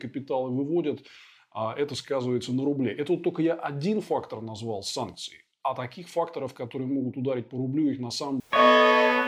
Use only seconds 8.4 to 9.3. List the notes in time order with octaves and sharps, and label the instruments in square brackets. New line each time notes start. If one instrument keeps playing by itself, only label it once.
[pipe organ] B3 [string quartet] A4 [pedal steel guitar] C#5 [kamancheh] D#5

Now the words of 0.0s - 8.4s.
капиталы выводят, а это сказывается на рубле. Это вот только я один фактор назвал санкции. А таких факторов, которые могут ударить по рублю, их на самом